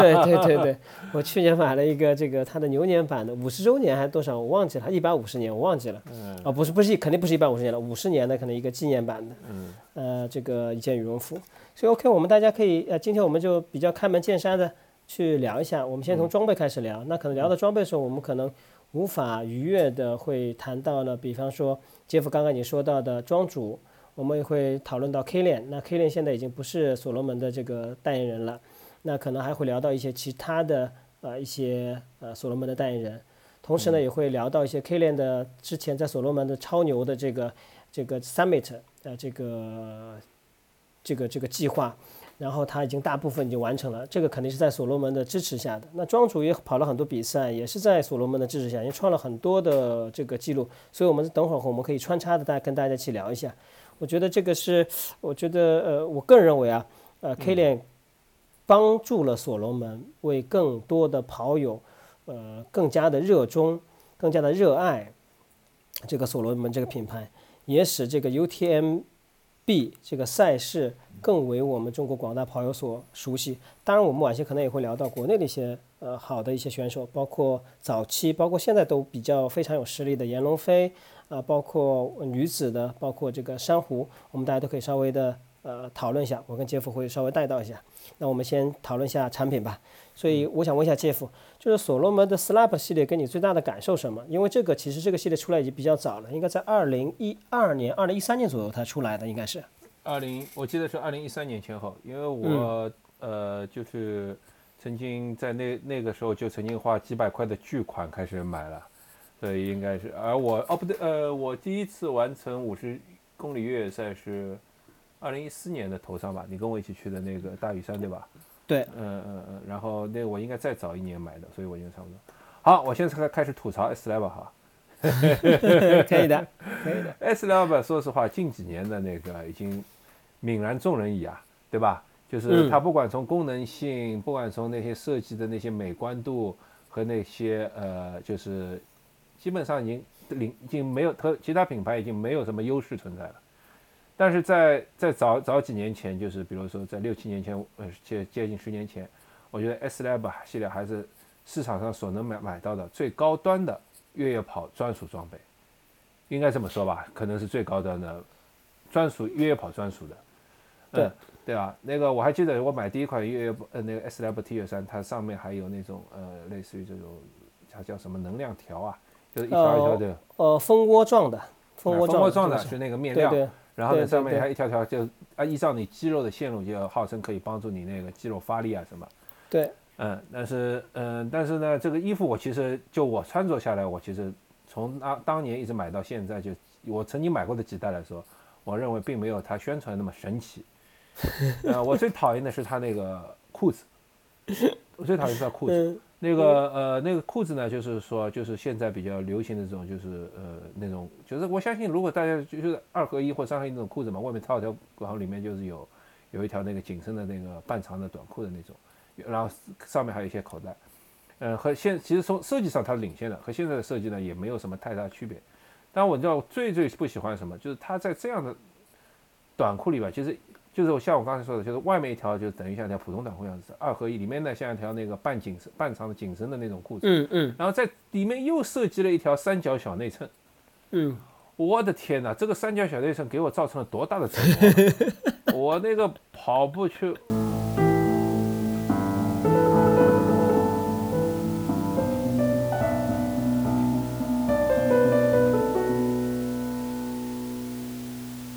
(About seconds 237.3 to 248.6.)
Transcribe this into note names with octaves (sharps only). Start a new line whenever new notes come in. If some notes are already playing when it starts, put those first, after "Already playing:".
Already playing: A1 A2 A4
A1
E3 G4
A1
A2
A1
G2
A1
E3 A4
B4
A4
A1 B4
A4
G2 B4
A4
B4
A1 A4
B4
A4
G2
A1
E3 B4
A1
G2
B1 C5
B2
D5
B2
F#5
B1 E5
B1
B2
B1
B2
B2
B1 D5
C5
B1
B4
B2
D5
B1 B4
A4
B2
F#4
B2